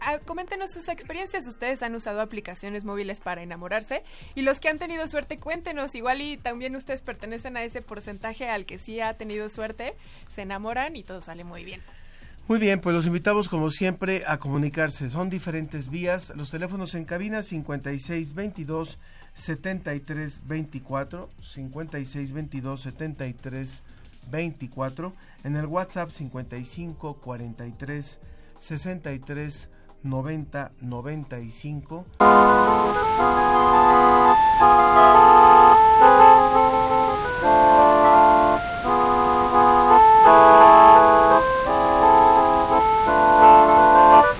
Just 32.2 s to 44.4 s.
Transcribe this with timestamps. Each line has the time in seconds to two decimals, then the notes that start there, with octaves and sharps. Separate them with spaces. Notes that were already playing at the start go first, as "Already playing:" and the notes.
Already playing: G#3 B3 F4 F5
32.48 B4
32.66 A4
32.83 G#4
32.95 B4
33.01 A4
33.19 B3 F4 G#4 F5
33.36 G#5
33.53 C6
33.72 A5
33.89 B5
34.24 A5
34.59 B3 F4 G#4 G#5
34.78 F5
34.96 E5
35.13 A4
36.01 C4 G#4 B4
36.19 A4
36.37 G#4
36.54 A4
36.72 A4
36.90 A4
37.07 G#4
37.24 B4
37.42 A3 D4 F4 C5
37.78 D5
38.04 E5
38.12 F5
38.83 B3 F4 G#4
39.54 G#4
39.90 A4
40.24 A3 E4 G#4 B4
40.60 A4
40.95 B4
41.30 C5
41.66 C4 E4 G#4 D5
42.02 A4
42.36 G#4
42.71 A4
43.06 A3 D4 F4 B4
43.42 A4
43.67 A4
43.77 B4
43.94 C5
44.12 D5
44.23 B4